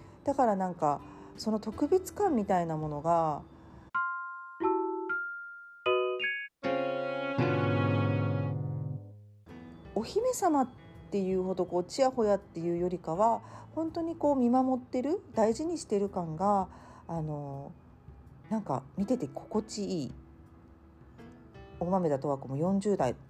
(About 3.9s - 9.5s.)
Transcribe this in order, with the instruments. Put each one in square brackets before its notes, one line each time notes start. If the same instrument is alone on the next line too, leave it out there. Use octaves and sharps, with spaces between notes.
[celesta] C6 F6
E4 F#4 G4 A5 E6
F6
F#4 B4 D#5 D#6 D#7 F#7
G#6 C#7 D#7 F7
[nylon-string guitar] C#3 C4 F4 [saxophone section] C#4
[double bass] G#2 [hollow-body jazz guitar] B2 D3 F4 [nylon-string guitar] B3 D4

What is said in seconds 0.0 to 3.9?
だからなんかその特別感みたいなものが